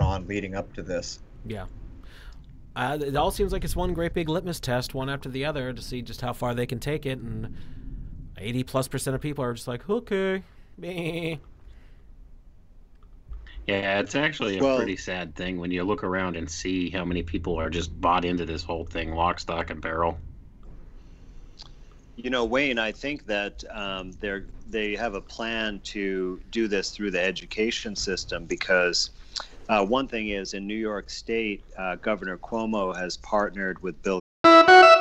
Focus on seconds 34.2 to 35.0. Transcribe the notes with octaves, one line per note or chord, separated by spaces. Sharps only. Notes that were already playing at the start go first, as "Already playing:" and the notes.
E4
F#4
E5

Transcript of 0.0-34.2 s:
on leading up to this. Yeah. Uh, it all seems like it's one great big litmus test, one after the other, to see just how far they can take it. And 80 plus percent of people are just like, okay, meh. Yeah, it's actually a well, pretty sad thing when you look around and see how many people are just bought into this whole thing, lock, stock, and barrel. You know, Wayne, I think that um, they they have a plan to do this through the education system because uh, one thing is in New York State, uh, Governor Cuomo has partnered with Bill